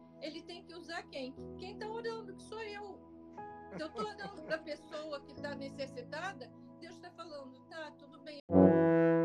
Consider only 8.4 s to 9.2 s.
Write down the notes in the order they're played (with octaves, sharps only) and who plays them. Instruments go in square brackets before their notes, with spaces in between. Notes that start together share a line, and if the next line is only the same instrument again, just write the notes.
[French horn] F#2 [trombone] E3